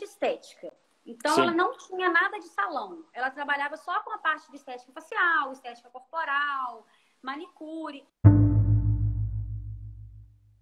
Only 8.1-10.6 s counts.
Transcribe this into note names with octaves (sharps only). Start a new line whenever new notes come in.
A1 G#2 D4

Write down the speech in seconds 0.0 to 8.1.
estética. Então Sim. ela não tinha nada de salão. Ela trabalhava só com a parte de estética facial, estética corporal, manicure.